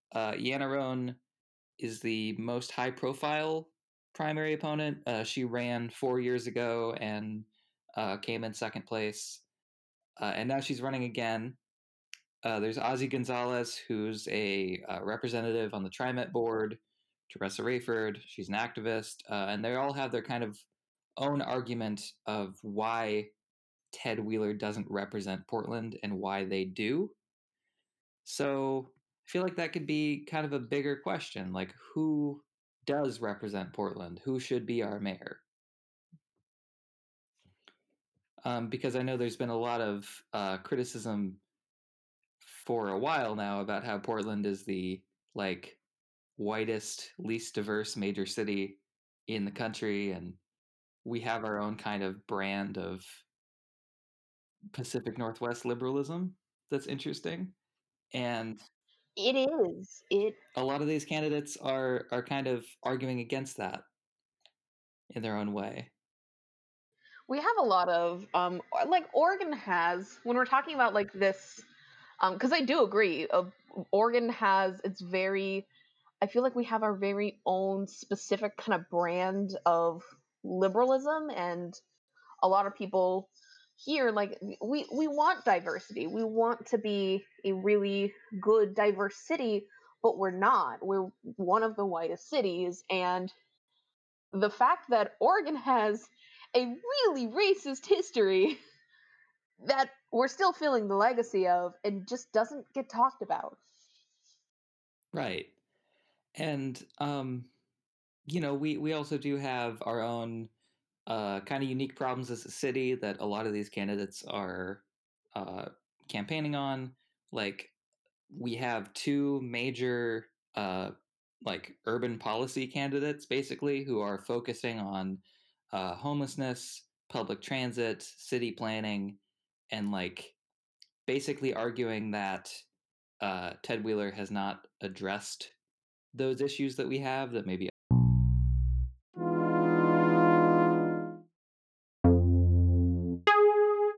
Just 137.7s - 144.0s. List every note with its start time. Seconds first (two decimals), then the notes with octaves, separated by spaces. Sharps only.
137.91 B1
139.17 E3 G#3 B3 D4 D#4 F4
142.04 F2
143.27 G#4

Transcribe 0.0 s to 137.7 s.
uh, Iannarone is the most high profile primary opponent. Uh, she ran four years ago and uh, came in second place. Uh, and now she's running again. Uh, there's Ozzie Gonzalez, who's a uh, representative on the TriMet board. Teressa Raiford, she's an activist. And they all have their kind of own argument of why Ted Wheeler doesn't represent Portland and why they do. So I feel like that could be kind of a bigger question. Like, who does represent Portland? Who should be our mayor? Um, because I know there's been a lot of uh, criticism for a while now about how Portland is the like whitest, least diverse major city in the country, and we have our own kind of brand of Pacific Northwest liberalism that's interesting. And it is. It a lot of these candidates are are kind of arguing against that. in their own way. We have a lot of um like Oregon has when we're talking about like this um because I do agree uh, Oregon has its very I feel like we have our very own specific kind of brand of liberalism and a lot of people here like we we want diversity. We want to be a really good diverse city, but we're not. We're one of the whitest cities and the fact that Oregon has a really racist history that we're still feeling the legacy of and just doesn't get talked about. Right. And um you know, we we also do have our own uh kind of unique problems as a city that a lot of these candidates are uh campaigning on like we have two major uh like urban policy candidates basically who are focusing on uh, homelessness, public transit, city planning, and like basically arguing that uh, Ted Wheeler has not addressed those issues that we have that maybe